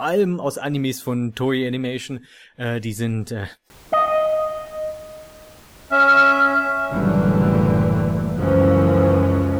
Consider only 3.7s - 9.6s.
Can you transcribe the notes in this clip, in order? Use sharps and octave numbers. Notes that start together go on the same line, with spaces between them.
D#5
C#4 E5 F6
F#1 A2 D3 E3 F#3 G3
C#2 F#2 E3 F3 C#4